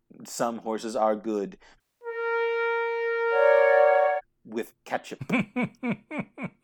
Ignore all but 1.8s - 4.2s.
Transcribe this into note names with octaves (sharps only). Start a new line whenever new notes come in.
A#4
C#5 D5 F#5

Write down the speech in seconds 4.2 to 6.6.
with ketchup.